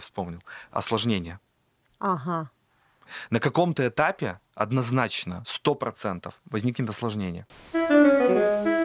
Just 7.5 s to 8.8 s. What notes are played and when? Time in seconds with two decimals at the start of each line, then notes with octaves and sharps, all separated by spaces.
7.74 E4
7.90 D4
8.04 C#4
8.20 B3
8.28 F#3
8.35 G#3
8.65 E4